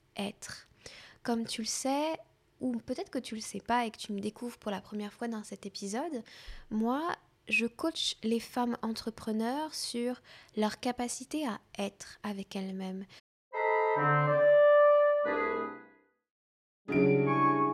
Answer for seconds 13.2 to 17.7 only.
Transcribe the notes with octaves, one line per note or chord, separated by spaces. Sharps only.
A4 C5 D#5 A#5 B5
D3 C4
D5
C2 A3 D4 G#4 B4
C#3 F#3 G3 D4 E4 D7
G#5 C#6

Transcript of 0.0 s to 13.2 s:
être. Comme tu le sais, ou peut-être que tu le sais pas et que tu me découvres pour la première fois dans cet épisode, moi, je coach les femmes entrepreneurs sur leur capacité à être avec elles-mêmes,